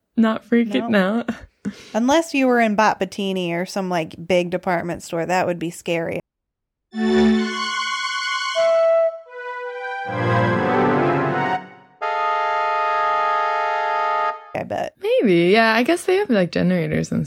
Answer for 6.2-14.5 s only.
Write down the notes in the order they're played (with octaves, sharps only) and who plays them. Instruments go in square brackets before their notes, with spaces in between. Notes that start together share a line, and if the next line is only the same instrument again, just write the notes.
[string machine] A3 F#4 A6
C6 C#6 F#6
[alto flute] E5
[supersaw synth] B4
G5
G2 A#2 F3 C5 B5 G#6
D3 F#3 B3 G4 A4
C#3 C4 F4 E5 G#5
F#5 A#5
[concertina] G#4 A4 D#5 F5 G#5